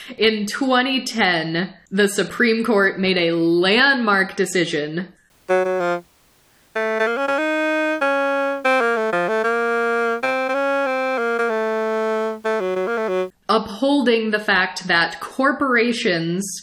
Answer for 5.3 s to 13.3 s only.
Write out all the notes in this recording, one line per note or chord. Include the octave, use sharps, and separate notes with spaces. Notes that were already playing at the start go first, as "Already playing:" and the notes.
F#3
F#3
F3
A3
A3
A#3
C#4
C#4
D#4
C#4
C4
A#3
A3
F3
A3
A#3
C4
C4
C#4
C4
A#3
A#3
A3
A3
F#3
F#3
A#3
A3
F#3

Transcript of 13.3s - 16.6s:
upholding the fact that corporations